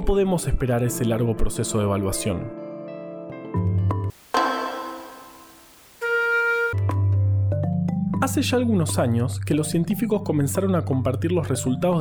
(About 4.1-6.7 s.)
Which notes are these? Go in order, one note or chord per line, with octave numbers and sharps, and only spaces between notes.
C4 E4
A#4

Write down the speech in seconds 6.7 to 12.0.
Hace ya algunos años que los científicos comenzaron a compartir los resultados